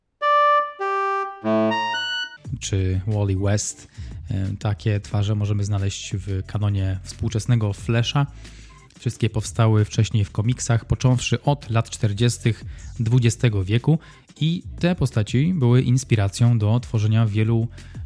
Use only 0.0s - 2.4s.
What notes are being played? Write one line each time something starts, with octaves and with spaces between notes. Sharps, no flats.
D5
G4
A2
A#5
F#6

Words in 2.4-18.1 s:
czy Wally West. E, takie twarze możemy znaleźć w kanonie współczesnego Flasha. Wszystkie powstały wcześniej w komiksach, począwszy od lat 40. XX wieku, i te postaci były inspiracją do tworzenia wielu,